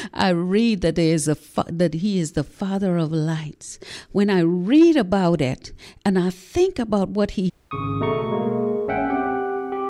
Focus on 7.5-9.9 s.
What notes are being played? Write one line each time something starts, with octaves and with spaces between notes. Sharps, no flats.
G#1 C#3 C#6 D#6
B2 A3 A#5 C#6
G#3 A#3
A1 C#4 E5 F#5 G5
C4 G4 F#5
G4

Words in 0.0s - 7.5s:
I read that there is a fa- that he is the father of lights. When i read about it and i think about what he